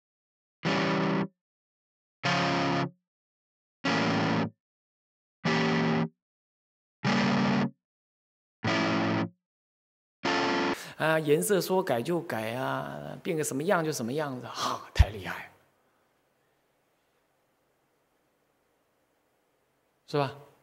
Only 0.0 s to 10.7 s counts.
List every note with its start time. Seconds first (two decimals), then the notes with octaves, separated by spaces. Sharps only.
0.65 E3 G3 C#4
2.25 C#3 F3 C#4 F4
3.85 A2 E3 G3 A#3 C#4
5.45 E3 A#3 C#4 G4
7.05 C#3 G3 A#3 C#4
8.64 A2 F3 C#4 E4
10.25 C#4 F4 A4